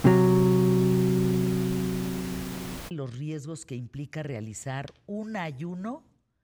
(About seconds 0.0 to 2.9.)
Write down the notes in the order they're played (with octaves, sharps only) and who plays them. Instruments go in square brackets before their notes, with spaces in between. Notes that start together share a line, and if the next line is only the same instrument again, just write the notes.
[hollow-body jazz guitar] C3 F#3